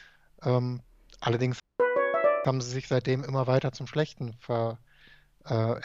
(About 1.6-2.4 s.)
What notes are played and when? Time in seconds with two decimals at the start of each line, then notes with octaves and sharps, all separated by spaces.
1.80 B4
1.96 C#5
2.14 E5
2.24 D5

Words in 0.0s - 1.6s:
Ähm, allerdings